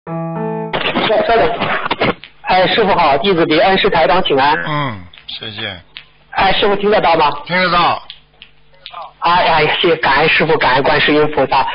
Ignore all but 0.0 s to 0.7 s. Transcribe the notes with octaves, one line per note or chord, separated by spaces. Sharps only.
E3
A3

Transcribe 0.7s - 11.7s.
稍稍等。哎，师傅好，弟子给恩师台长请安。嗯，谢谢，哎，师傅听得到吗？听得到，哎呀，谢谢感恩师傅，感恩观世音菩萨。